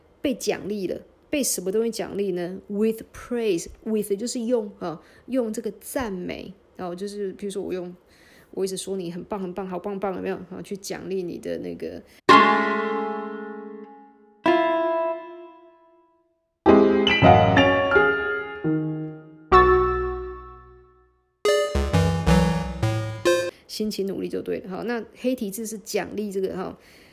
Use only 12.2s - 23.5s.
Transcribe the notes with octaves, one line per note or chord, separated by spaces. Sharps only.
G#3 A3 C#4 F4 F#4
E4 F4
G#3 C4 E4 G4
B6 D7 E7 F#7
A1 F#2 D#5 F5 F#5
C#4 A6 D7 F7
G#4 F6
D#3
B1 F#4 C#6 E6 A6
G#4 D5
C#2
F#2 E3
C2 E3 F#3
A2
F4 C5